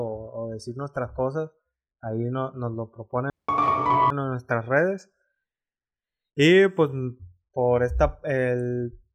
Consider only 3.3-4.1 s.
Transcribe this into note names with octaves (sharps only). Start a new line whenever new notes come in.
C#6
D6
C#6
B5
C#6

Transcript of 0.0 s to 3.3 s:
o decir nuestras cosas ahí no, nos lo proponen